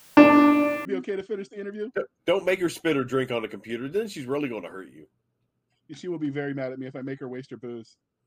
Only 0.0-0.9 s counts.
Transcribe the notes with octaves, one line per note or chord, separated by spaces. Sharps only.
D4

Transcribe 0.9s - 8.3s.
be okay to finish the interview? Don't make her spit or drink on the computer. Then she's really going to hurt you. She will be very mad at me if I make her waste her booze.